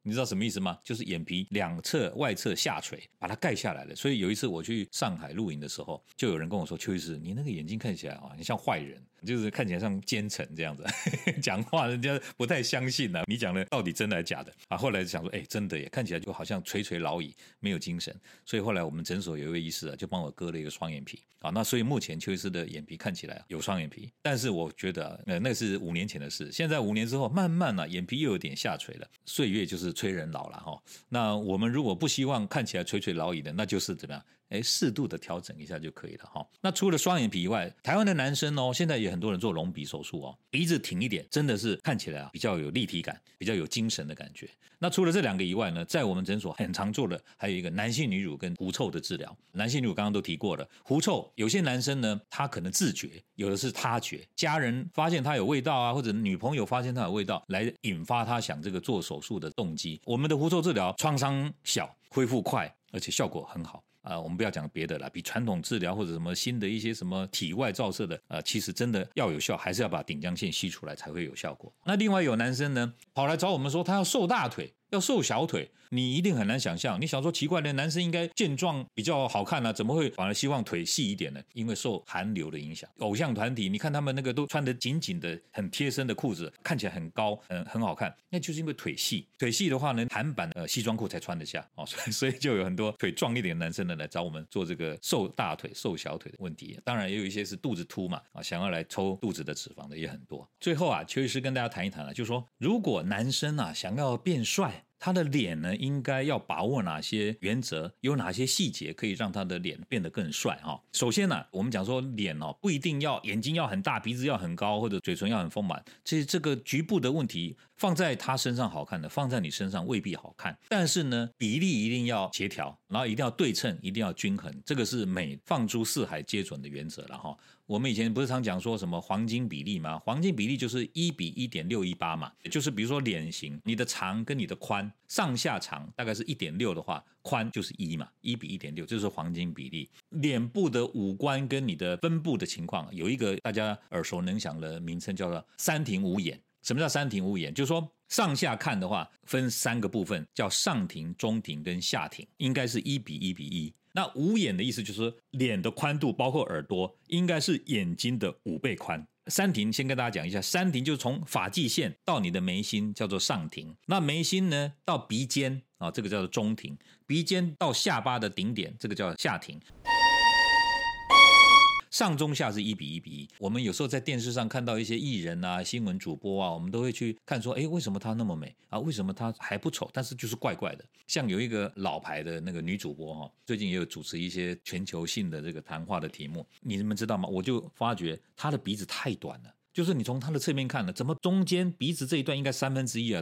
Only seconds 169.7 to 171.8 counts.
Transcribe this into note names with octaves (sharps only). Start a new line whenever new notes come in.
A#5
C#6